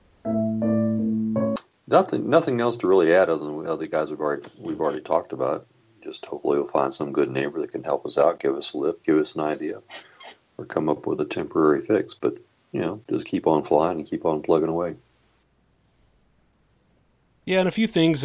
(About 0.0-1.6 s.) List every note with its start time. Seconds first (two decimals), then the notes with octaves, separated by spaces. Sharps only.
0.25 A2 E5
0.62 A2 D5
0.98 A2
1.36 C#3 C#5